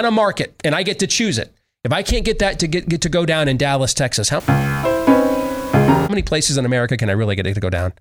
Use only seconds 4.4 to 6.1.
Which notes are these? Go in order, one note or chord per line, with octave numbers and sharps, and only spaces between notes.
C#2
E4 C5
C4 C#4 D#4 B4
C#2 G#3
E1 C#3 G4 A#5